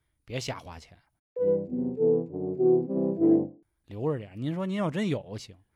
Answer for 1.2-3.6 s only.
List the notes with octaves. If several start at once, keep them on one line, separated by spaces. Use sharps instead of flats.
G2 E3 G3 B4
E2 C3 F#3 B3
C3 E3 B3 A4
F#2 D3 F#3
C3 E3 B3 F#4
C3 E3 G3 C4
G2 D3 A3 C4 E4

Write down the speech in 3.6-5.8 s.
留着点。您说您要真有行，